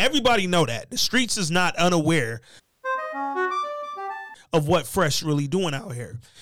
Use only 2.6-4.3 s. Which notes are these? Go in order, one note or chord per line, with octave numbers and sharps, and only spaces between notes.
C5
D#5
C#4
F#4
D6
D5
D6
G4
A5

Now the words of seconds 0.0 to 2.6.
Everybody know that. The streets is not unaware